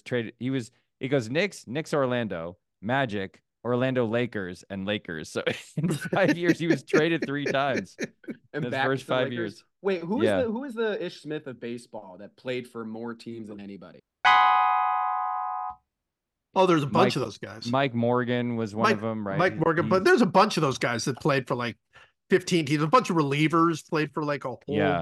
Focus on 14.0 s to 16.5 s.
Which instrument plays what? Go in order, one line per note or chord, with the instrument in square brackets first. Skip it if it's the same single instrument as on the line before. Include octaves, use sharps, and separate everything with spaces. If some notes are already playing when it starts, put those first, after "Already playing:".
[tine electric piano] F#5 G#5 B5 C6 D#6